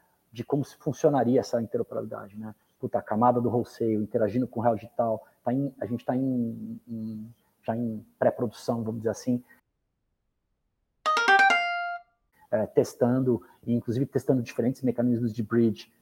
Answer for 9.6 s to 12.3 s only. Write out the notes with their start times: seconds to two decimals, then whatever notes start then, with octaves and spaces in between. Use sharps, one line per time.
11.06 D#5
11.17 A#4
11.28 G4
11.39 G5
11.50 F5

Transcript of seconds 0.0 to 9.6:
de como funcionaria essa interoperabilidade, né? puta, a camada do wholesale interagindo com o real digital, tá em, a gente está em, em, já em pré-produção, vamos dizer assim,